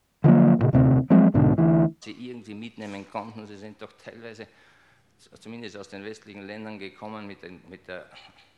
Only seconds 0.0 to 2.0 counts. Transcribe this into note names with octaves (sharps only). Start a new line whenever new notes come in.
D3 F3 F#3 A#3
A1 A#2 C#3
D#1 D2 C3 C4
F3 F#3 G#3 C4
C2 G#2 B2 D3
D2 E3